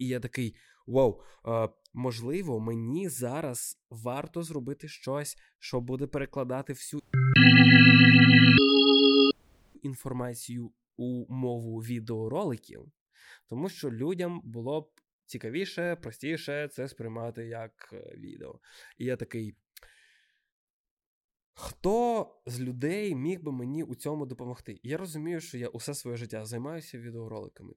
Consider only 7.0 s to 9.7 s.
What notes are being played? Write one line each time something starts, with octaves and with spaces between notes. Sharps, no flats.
C3
A#2 E3 B3 C4
C#4 G#4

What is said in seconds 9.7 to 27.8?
інформацію у мову відеороликів. Тому що людям було б цікавіше, простіше це сприймати як е, відео. І я такий. Хто з людей міг би мені у цьому допомогти? Я розумію, що я усе своє життя займаюся відеороликами,